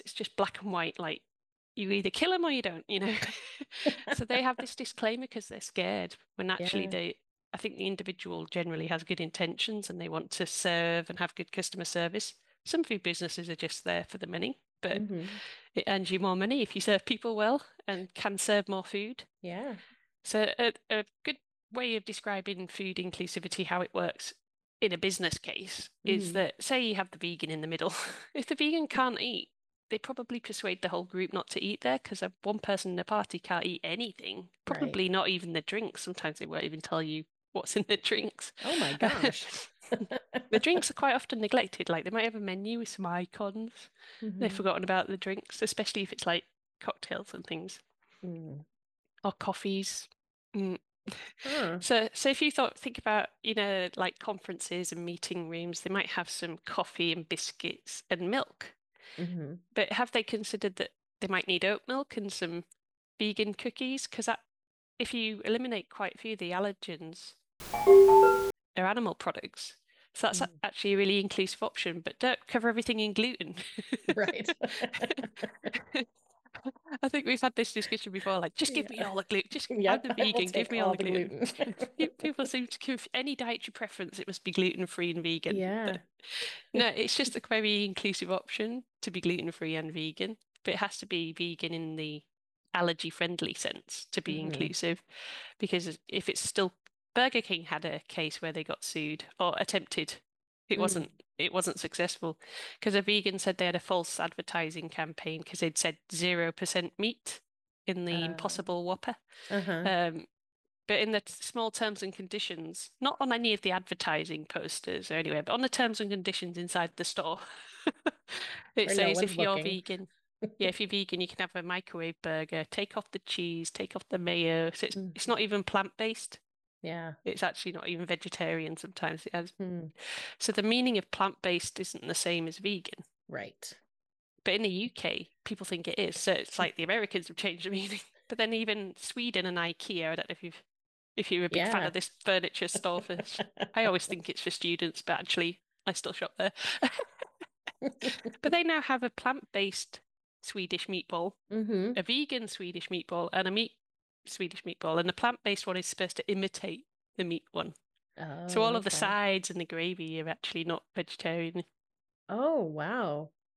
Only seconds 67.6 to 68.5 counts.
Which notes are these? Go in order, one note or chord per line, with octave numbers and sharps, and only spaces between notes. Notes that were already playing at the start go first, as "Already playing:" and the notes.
G#5
G4
A5
B4